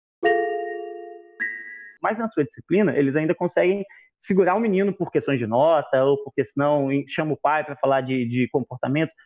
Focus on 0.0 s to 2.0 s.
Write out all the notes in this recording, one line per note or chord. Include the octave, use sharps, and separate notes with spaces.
F4 G#4 A4 F5 A#6 F7
G#6 A#6 B6